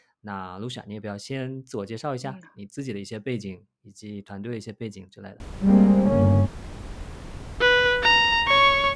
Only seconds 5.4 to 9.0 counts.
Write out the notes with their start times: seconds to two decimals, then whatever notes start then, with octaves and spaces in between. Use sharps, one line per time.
5.63 G3 G#3 A#3 C4
6.08 G1 C#3 A#3 C#4
7.61 B4
8.03 A#5
8.47 C#5 C#6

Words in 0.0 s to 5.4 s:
那 Lucia，你也不要先自我介绍一下嗯你自己的一些背景以及团队的一些背景之类的。